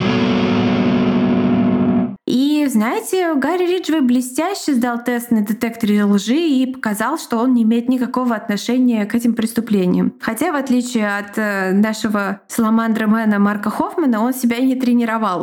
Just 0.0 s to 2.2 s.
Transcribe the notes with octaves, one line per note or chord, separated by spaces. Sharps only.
F#3 G3 A#3 B3 A4 C#5